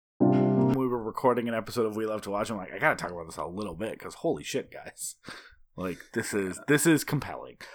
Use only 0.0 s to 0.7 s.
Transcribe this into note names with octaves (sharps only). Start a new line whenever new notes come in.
C3 G3 D4 F4
C3 A#3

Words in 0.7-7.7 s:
we were recording an episode of we love to watch i'm like i gotta talk about this a little bit because holy shit guys like this is this is compelling